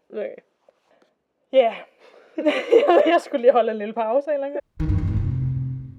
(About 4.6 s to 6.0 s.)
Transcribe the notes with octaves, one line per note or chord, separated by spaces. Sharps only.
D#3
G2
F2
A2
C3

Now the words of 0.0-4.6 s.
Okay. Ja. Yeah. jeg skulle lige holde en lille pause eller Ja.